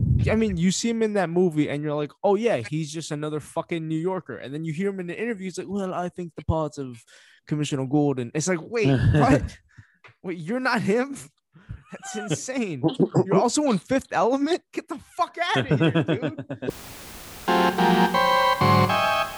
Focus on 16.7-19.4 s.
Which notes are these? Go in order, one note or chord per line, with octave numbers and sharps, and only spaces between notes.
F#3 A3 C4 F4 G4 G#4
F3 F#3 G#3 A#3 G4
C5 C#5 G5 B5
G#2 D3 F#3 C5 C6 C#6
D#5 E5 G5 G#5 C#6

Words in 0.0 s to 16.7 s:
I mean, you see him in that movie and you're like, oh yeah, he's just another fucking New Yorker. And then you hear him in the interview, he's like, Well, I think the parts of Commissioner Gordon. It's like, wait, what? Wait, you're not him? That's insane. You're also in Fifth Element? Get the fuck out of here, dude.